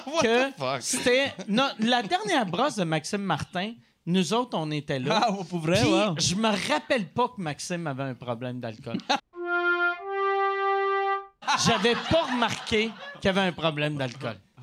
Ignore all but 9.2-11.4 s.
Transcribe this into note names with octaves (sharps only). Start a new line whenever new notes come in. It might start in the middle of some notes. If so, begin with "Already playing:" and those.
F4
G4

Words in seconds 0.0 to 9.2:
que c'était. non, la dernière brosse de Maxime Martin, nous autres, on était là. Ah, pour vrai, Puis, wow. je me rappelle pas que Maxime avait un problème d'alcool.